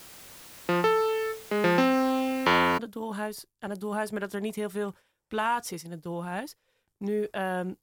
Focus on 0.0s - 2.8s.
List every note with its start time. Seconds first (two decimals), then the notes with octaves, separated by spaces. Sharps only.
0.69 F3
0.84 A4
1.51 G#3
1.64 F3
1.78 C4
2.46 F2